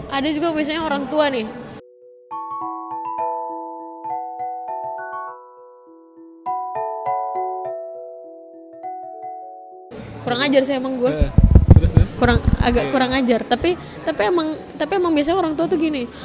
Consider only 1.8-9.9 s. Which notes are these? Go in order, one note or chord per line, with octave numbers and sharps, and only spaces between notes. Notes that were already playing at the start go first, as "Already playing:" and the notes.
Already playing: F#4 B4
B4
E4 A5 C#6
C#6
E4 F#5 B5
B4 A5
B5
B4 E5 A5
E4
E4
A5
B4 F#5
B4 F#5
F#4 E5 A5
E5 A5
F#4 C#6 F#6
A5 C#6
B4 B5 E6
B4
E4
E4
F#4 F#5 B5
A4 E5 A5
C#5 F#5 B5
F#4 F#5
B4 E5
B4
E4
E4
E5
F#4 F#5
E5
A4
F#5
C#5
F#4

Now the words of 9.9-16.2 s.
kurang ajar sih emang gue Eh, terus terus kurang Iya. agak kurang ajar tapi tapi emang tapi emang biasanya orang tua tuh gini